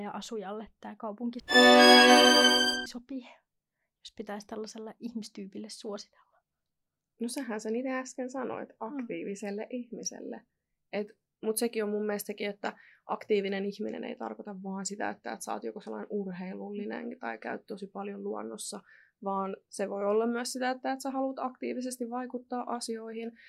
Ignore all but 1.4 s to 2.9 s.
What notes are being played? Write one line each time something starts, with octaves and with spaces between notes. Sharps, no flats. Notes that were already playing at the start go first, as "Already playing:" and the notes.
B3 D4 F#4 A6
G#6
G6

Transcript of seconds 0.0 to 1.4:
ja asujalle tämä kaupunki